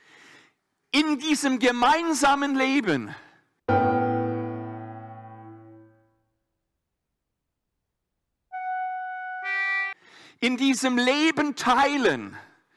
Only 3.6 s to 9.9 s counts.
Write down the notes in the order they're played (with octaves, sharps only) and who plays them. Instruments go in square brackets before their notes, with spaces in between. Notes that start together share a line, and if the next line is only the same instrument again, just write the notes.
[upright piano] A2 B3 C#4 G5 F6
[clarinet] F#5
[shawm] G4